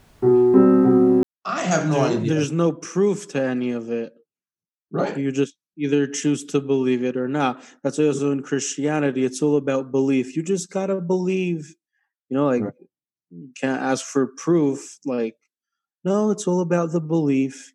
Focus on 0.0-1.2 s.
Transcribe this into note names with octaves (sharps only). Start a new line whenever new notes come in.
B2
G3 C4
B2